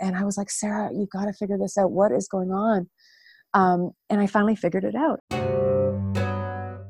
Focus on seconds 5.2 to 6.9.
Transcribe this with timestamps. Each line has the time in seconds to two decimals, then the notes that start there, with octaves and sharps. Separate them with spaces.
5.31 D2 G2 C3 F#4
6.15 F#3 B3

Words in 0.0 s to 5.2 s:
And I was like, Sarah, you've got to figure this out. What is going on? Um, and I finally figured it out.